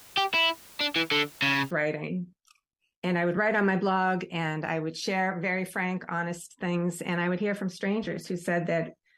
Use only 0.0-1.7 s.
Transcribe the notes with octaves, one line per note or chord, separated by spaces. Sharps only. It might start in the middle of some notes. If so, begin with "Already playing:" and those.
G4
E4
D4
E3
D3
C#3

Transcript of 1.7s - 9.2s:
writing. And I would write on my blog and I would share very frank, honest things. And I would hear from strangers who said that